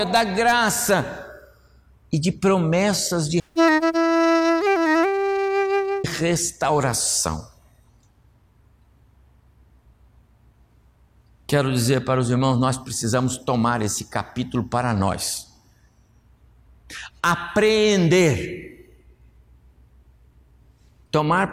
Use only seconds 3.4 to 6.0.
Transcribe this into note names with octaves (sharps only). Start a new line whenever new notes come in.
E4
D#4
E4
E4
G#4
G4
E4
D#4
E4
G4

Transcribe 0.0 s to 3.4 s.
da graça e de promessas de